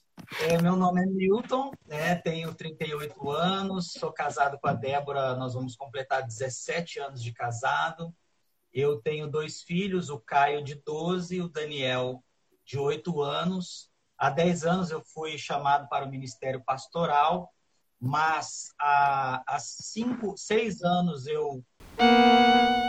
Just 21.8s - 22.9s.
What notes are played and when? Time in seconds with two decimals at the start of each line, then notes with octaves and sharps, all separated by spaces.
22.00 A#3 B3 F#5